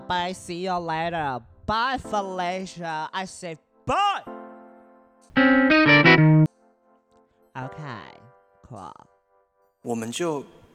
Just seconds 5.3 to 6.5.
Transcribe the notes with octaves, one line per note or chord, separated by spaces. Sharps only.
C4 C#4
D#4 D#5
D3 A#4 D5
E3 C4 E4 F#4 B4
D#3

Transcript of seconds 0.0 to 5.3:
Bye. See you later. Bye, Felicia. I say bye.